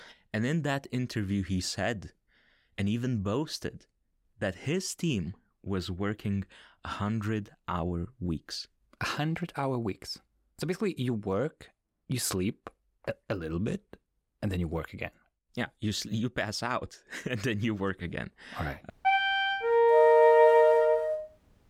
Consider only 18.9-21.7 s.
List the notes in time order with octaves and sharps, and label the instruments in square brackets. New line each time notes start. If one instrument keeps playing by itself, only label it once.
[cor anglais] G5
A#4
[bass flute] D#5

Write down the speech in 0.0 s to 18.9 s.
and in that interview, he said and even boasted that his team was working 100 hour weeks. 100 hour weeks. So basically, you work, you sleep a, a little bit, and then you work again. Yeah, you, you pass out and then you work again. All right.